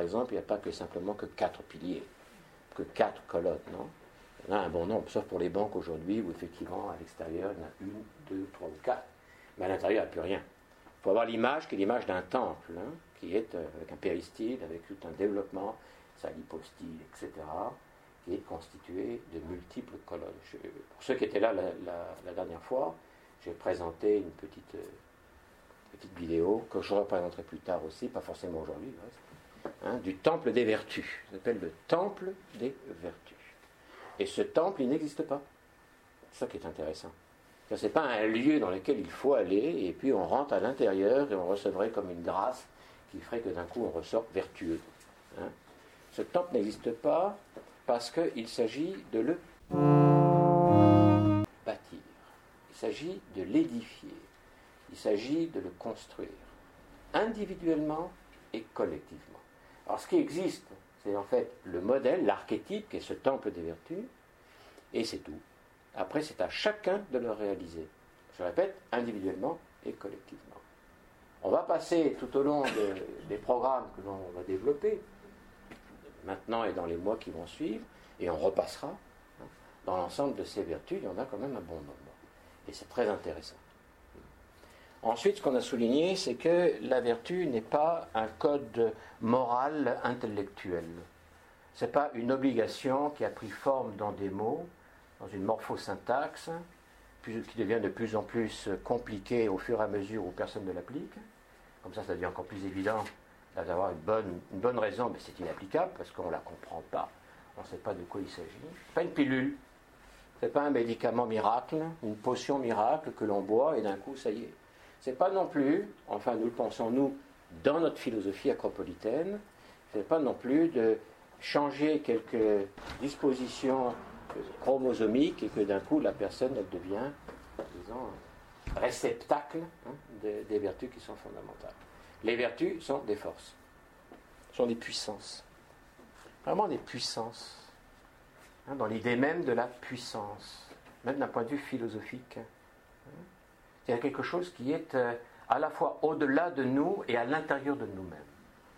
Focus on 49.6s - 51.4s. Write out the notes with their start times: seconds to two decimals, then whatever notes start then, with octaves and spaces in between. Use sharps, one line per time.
49.74 D3 F3
50.67 G#2 D#4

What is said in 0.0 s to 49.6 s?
exemple, il n'y a pas simplement que quatre piliers, que quatre colonnes, non? Il y en a un bon nombre, sauf pour les banques aujourd'hui, où effectivement, à l'extérieur, il y en a une, deux, trois ou quatre. Mais à l'intérieur, il n'y a plus rien. Il faut avoir l'image qui est l'image d'un temple, hein, qui est euh, avec un péristyle, avec tout un développement, sa lipostyle, etc., qui est constitué de multiples colonnes. pour ceux qui étaient là la, dernière fois, j'ai présenté une petite... Euh, petite vidéo que je représenterai plus tard aussi, pas forcément aujourd'hui, hein, du temple des vertus. Ça s'appelle le temple des vertus. Et ce temple, il n'existe pas. C'est ça qui est intéressant. Ce n'est pas un lieu dans lequel il faut aller et puis on rentre à l'intérieur et on recevrait comme une grâce qui ferait que d'un coup on ressort vertueux. Hein. Ce temple n'existe pas parce qu'il s'agit de le